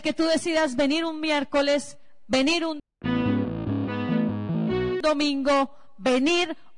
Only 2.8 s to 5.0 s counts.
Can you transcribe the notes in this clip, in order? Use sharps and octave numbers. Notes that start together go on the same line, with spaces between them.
A1 B3
G#2 G#3 C#4
A1
G#2 G#3 C#4
G#2 B3
E3 A3
G#2
E3
A3
B1 F#4